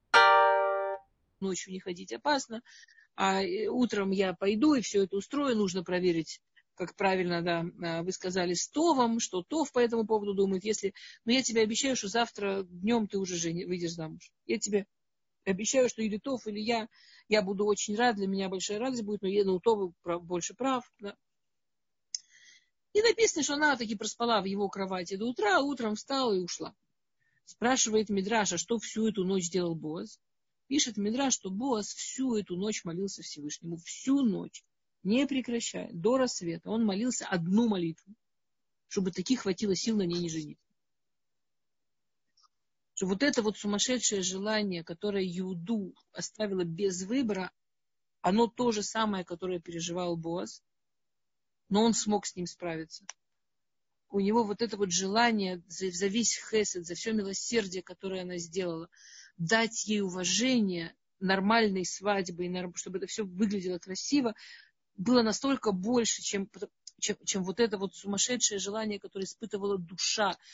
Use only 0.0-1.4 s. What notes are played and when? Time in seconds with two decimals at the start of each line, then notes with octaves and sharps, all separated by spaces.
0.14 G4 A#4 D5 F6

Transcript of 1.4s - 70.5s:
ночью не ходить опасно, а э, утром я пойду и все это устрою, нужно проверить, как правильно, да, а, вы сказали, с Товом, что Тов по этому поводу думает, если, но я тебе обещаю, что завтра днем ты уже жени, выйдешь замуж. Я тебе обещаю, что или Тов, или я, я буду очень рад, для меня большая радость будет, но я, ну, Тов больше прав, да. И написано, что она таки проспала в его кровати до утра, а утром встала и ушла. Спрашивает Мидраша, что всю эту ночь делал Боз. Пишет Мидраш, что Боас всю эту ночь молился Всевышнему, всю ночь, не прекращая, до рассвета. Он молился одну молитву, чтобы таких хватило сил на ней не жениться. Что вот это вот сумасшедшее желание, которое Иуду оставило без выбора, оно то же самое, которое переживал Боас, но он смог с ним справиться. У него вот это вот желание за, за весь хесед, за все милосердие, которое она сделала– дать ей уважение нормальной свадьбы, чтобы это все выглядело красиво, было настолько больше, чем, чем, чем вот это вот сумасшедшее желание, которое испытывала душа,